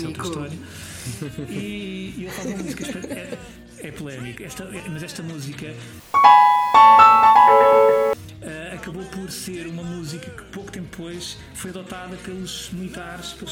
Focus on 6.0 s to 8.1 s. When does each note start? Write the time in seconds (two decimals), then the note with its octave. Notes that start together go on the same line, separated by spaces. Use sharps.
6.14 C#6
6.24 G#5 B5
6.74 A5 C#6
6.98 C#6 E6
7.23 A5 C#6
7.35 G#5 B5
7.47 A4 C#5
7.61 A4 C#5
7.72 A4
7.88 A4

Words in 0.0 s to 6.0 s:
É outra história. E, e ele faz uma música. É, é polémico, esta, mas esta música.